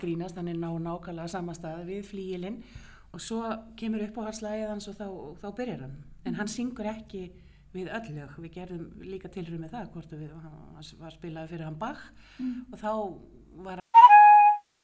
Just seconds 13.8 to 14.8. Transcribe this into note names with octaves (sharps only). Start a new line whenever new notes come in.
A#5
B5
G#5